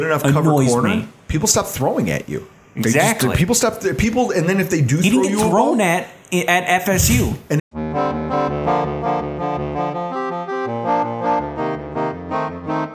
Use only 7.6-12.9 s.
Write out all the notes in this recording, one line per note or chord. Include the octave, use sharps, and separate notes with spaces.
D#2
D3 G3 C4
D#2
D3 G3 C4
D2
D3 F3 A#3
D2
D3 F3 A#3
D2
D3 F3
D2
D3 F3
F3
C4 G4
F3
C4 G4
A#2
F3 A#3 D4
A#2
F3 A#3 D4
D2
C3 D#3 A#3 D#4
D2
C3 D#3 A#3 D#4
F2
D#3 A3 C4 D#4
F2
D#3 A3 C4 D#4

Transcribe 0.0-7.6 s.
enough cover Annoys corner, me. People stop throwing at you. They just- Exactly. people stop. People, and then if they do He throw didn't you get a thrown ball, at at FSU. and